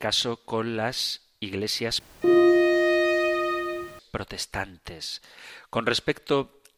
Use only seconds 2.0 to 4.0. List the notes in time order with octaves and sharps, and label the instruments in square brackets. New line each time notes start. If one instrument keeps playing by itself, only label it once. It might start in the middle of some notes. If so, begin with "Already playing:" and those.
[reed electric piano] F4 [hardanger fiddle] D#5